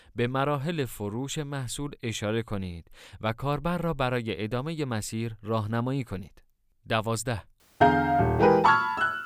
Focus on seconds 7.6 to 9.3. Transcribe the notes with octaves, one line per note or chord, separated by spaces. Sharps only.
E2 D3 G#4 F5 A#5 G6
D#1
E3 G#3 G4 G#4 A#4 B4
A5 B5 C#6 E6 F6 G#6
E6 F#6